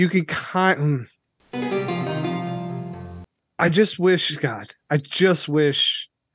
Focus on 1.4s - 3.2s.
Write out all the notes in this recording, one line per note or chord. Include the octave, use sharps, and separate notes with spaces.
C2 B3 B4
G#4
G3 G4
C2
F3 F4
C3
D#3 D#4
C2 F3 F4
C2
C2
F2